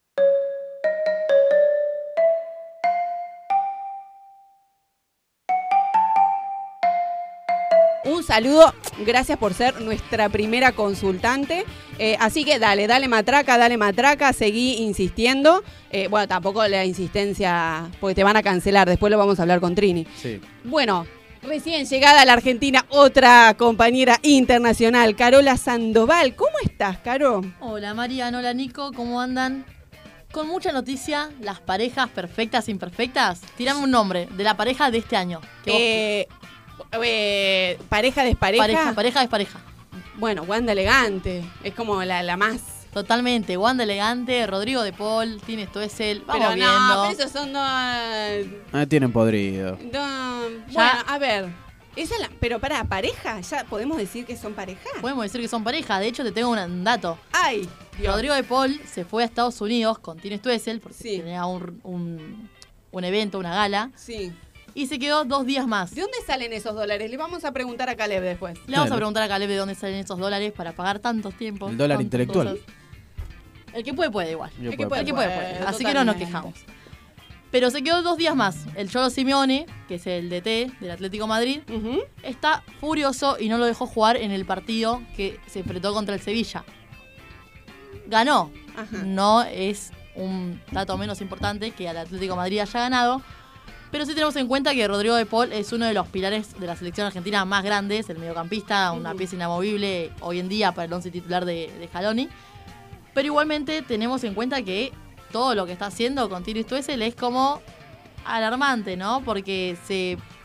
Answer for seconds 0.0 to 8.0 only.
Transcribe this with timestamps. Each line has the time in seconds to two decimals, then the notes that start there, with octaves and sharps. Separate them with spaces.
0.18 C#5
0.84 D#5
1.06 D#5
1.29 C#5
1.51 D5
2.17 E5
2.84 F5
3.50 G5
5.49 F#5
5.71 G5
5.94 A5
6.16 G5
6.83 F5
7.49 F5
7.71 E5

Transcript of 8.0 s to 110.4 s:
Un saludo, gracias por ser nuestra primera consultante. Eh, así que dale, dale matraca, dale matraca, seguí insistiendo. Eh, bueno, tampoco la insistencia, porque te van a cancelar, después lo vamos a hablar con Trini. Sí. Bueno, recién llegada a la Argentina, otra compañera internacional, Carola Sandoval. ¿Cómo estás, Caro? Hola Mariano, hola Nico, ¿cómo andan? Con mucha noticia, las parejas perfectas e imperfectas. Tirame un nombre de la pareja de este año. Eh, eh, pareja despareja. pareja, pareja es pareja. Bueno, Wanda Elegante. Es como la, la más. Totalmente. Wanda Elegante, Rodrigo de Paul, Tienes Stoessel. Vamos pero viendo. no, pero esos son dos. Ah, tienen podrido. bueno, a ver. Esa es la- pero para pareja, ya podemos decir que son pareja. Podemos decir que son pareja. De hecho, te tengo un dato. Ay, Dios. Rodrigo de Paul se fue a Estados Unidos con Tienes Stoessel porque Sí. tenía un, un, un evento, una gala. Sí. Y se quedó dos días más. ¿De dónde salen esos dólares? Le vamos a preguntar a Caleb después. Le vamos Claro. a preguntar a Caleb de dónde salen esos dólares para pagar tantos tiempos. El dólar intelectual. cosas. El que puede, puede igual. Es que puedo- El que puede, puede. Así que no nos quejamos. Pero se quedó dos días más. El Cholo Simeone, que es el DT del Atlético Madrid, está furioso y no lo dejó jugar en el partido que se enfrentó contra el Sevilla. Ganó. Ajá. No es un dato menos importante que al Atlético Madrid haya ganado. Pero sí tenemos en cuenta que Rodrigo de Paul es uno de los pilares de la selección argentina más grandes, el mediocampista, una pieza inamovible hoy en día para el once titular de, de Scaloni. Pero igualmente tenemos en cuenta que todo lo que está haciendo con Tino Stuessel es como alarmante, ¿no? Porque se